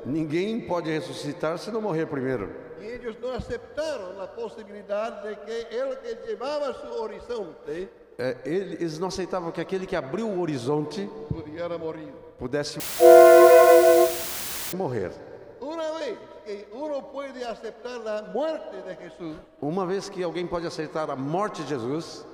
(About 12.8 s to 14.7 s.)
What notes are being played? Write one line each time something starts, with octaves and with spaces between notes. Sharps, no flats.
F4 B4 E5 F5